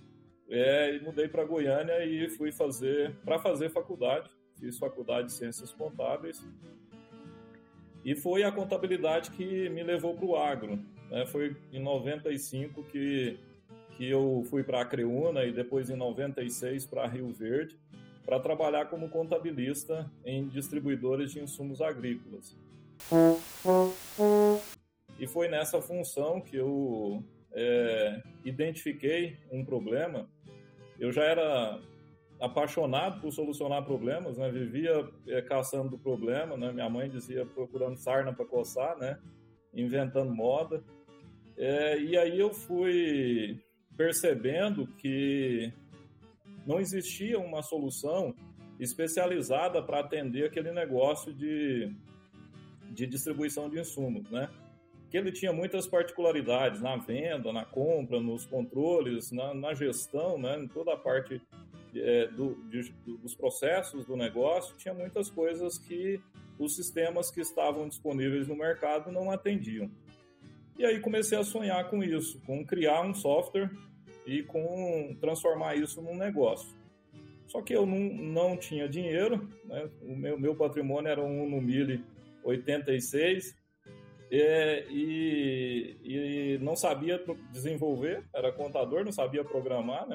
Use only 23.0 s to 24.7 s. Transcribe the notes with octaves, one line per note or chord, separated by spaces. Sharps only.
E3
F#3
G#3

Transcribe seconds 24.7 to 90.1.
E foi nessa função que eu é, identifiquei um problema. Eu já era apaixonado por solucionar problemas, né? Vivia é, caçando do problema, né? Minha mãe dizia procurando sarna para coçar, né? Inventando moda. É, e aí eu fui percebendo que não existia uma solução especializada para atender aquele negócio de, de distribuição de insumos, né? Que ele tinha muitas particularidades na venda, na compra, nos controles, na, na gestão, né? Em toda a parte é, do, de, dos processos do negócio, tinha muitas coisas que os sistemas que estavam disponíveis no mercado não atendiam. E aí comecei a sonhar com isso, com criar um software e com transformar isso num negócio. Só que eu não, não tinha dinheiro, né? o meu, meu patrimônio era um no Mille 86 é, e, e não sabia desenvolver, era contador, não sabia programar, né?